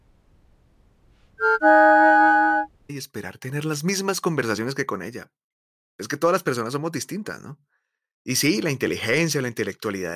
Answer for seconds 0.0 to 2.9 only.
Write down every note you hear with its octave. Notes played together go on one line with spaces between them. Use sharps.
A4 F6 G6
D#4 D#5 G#5 F#6